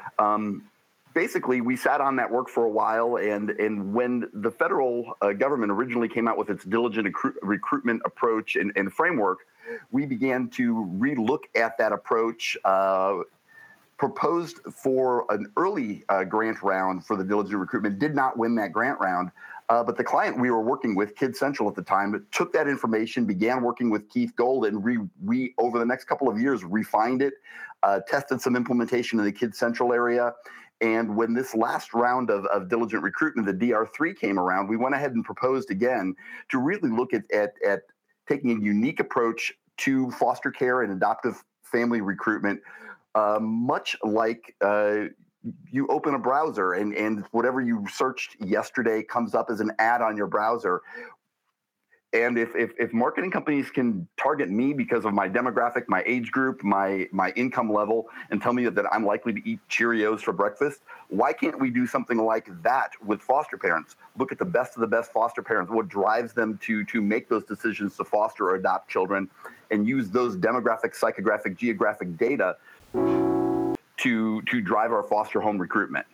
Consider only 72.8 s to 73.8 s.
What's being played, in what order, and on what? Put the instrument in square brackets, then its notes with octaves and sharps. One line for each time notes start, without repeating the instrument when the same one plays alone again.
[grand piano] B2 F#3 C#4 E4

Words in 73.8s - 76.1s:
to to drive our foster home recruitment.